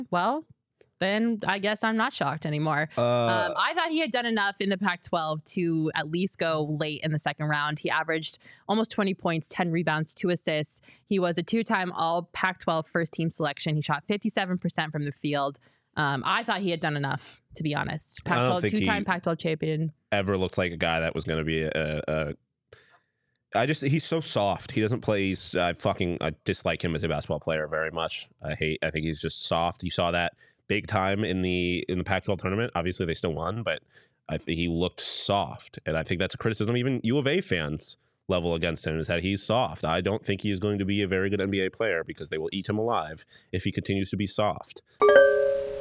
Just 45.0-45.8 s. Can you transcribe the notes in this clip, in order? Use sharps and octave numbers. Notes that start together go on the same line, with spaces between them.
G#4
D5
C#5